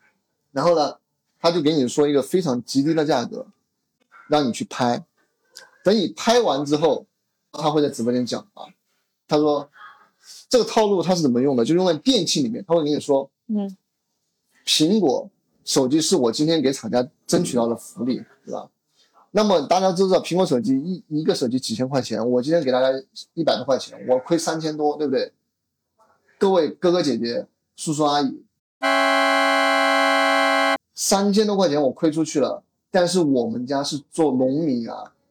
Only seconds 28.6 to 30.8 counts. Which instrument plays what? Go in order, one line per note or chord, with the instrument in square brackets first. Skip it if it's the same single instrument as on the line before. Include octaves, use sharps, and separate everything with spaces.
[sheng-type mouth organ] C#4 E5 G5 C6 F#6